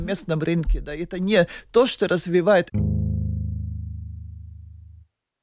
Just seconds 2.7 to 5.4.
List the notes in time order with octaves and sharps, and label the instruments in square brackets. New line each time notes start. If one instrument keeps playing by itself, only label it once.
[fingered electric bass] D#2 G#2